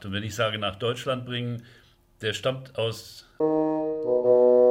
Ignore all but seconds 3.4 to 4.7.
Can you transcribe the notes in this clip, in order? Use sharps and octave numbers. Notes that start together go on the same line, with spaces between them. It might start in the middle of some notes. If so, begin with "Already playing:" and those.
Already playing: D#3
B2
B2